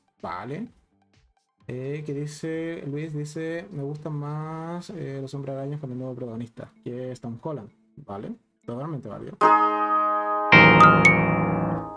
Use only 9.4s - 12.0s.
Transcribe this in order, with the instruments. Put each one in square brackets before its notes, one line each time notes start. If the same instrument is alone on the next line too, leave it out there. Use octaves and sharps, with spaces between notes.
[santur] G#3 D#4 G#4
[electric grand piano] A1 D#2 [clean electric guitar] F#3 A#4 C5
[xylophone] D#6 F6
C#7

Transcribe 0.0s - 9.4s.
Vale. Eh, que dice Luis dice me gustan más eh, los hombres arañas con el nuevo protagonista que es Tom Holland. Vale totalmente válido.